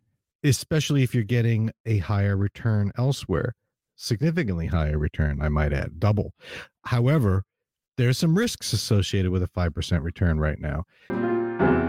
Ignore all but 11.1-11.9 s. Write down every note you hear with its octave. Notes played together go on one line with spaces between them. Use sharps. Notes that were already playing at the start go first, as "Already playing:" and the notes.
Already playing: A#2 G3 C4
F4
E2 C3 E3